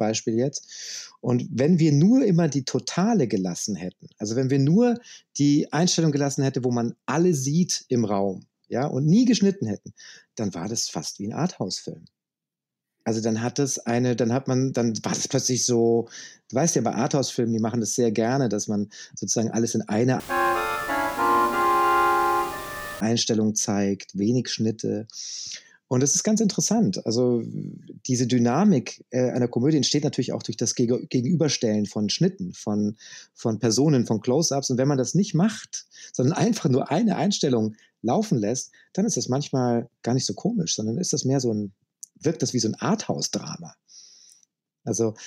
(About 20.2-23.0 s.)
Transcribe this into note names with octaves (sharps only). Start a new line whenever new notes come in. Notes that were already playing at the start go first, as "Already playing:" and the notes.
C4 F4 C5 C#5 F5 G#5
A4 D5 F5 D#6
C#4 D4 E4 C#5 F5 B5
A#3 B3 C#4 D4 F4 A#4
C#4 F4 G4 G#4 F6
D5 D#5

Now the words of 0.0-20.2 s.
Beispiel jetzt. Und wenn wir nur immer die Totale gelassen hätten, also wenn wir nur die Einstellung gelassen hätten, wo man alle sieht im Raum, ja, und nie geschnitten hätten, dann war das fast wie ein Arthouse-Film. Also dann hat es eine, dann hat man, dann war das plötzlich so, du weißt ja, bei Arthouse-Filmen, die machen das sehr gerne, dass man sozusagen alles in einer